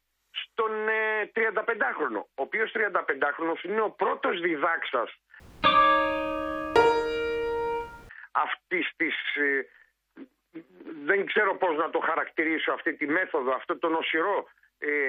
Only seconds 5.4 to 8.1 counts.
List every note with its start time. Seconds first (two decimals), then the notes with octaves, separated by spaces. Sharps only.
5.64 D#4 C#5 D6
6.76 A#4